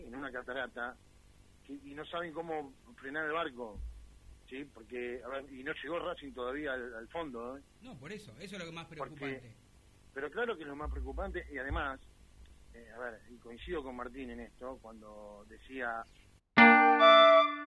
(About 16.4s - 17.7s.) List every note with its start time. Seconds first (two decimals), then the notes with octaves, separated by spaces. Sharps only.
16.58 A#3 D4 G5
17.00 E5 D6